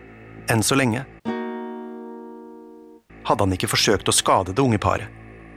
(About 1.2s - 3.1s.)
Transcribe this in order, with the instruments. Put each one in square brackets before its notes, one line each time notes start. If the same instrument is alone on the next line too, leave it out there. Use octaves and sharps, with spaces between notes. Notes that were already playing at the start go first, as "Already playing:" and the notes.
[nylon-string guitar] A#3 D#4 F#4 A#4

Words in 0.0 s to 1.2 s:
Enn så lenge